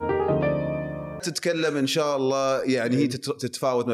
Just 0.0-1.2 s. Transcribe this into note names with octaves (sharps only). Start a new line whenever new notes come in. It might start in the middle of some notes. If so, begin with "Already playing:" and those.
Already playing: F2 D#3 A#3 D#4 A#4
G4
G#4
D2 D3 F3 C4 D#4 D#5
D5